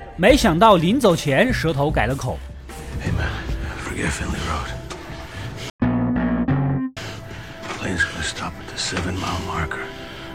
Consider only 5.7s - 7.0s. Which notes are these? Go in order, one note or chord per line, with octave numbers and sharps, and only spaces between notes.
A#1 A#2 B3
A#1 A#2
F#1 F2 C#3 C4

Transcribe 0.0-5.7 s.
没想到临走前，蛇头改了口。Hey man, forget Finley Road.